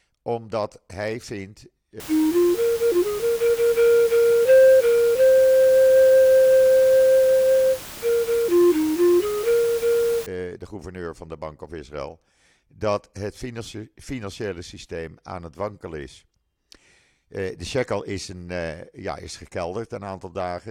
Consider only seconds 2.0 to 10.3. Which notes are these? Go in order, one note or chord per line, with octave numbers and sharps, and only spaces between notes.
D#4
F4
A#4
A#4
F4
G#4
A#4
A#4
A#4
A#4
A#4
C5
A#4
C5
A#4
A#4
F4
D#4
F4
G#4
A#4
A#4